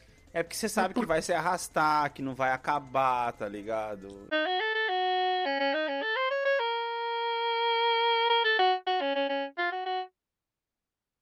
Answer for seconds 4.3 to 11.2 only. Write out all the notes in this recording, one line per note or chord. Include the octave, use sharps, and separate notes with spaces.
D#4
F#4
A4
A4
F#4
C#4
C#4
D#4
C#4
A4
C5
C#5
C#5
A#4
A#4
A4
F#4
F#4
C#4
C#4
C#4
F4
F#4
F#4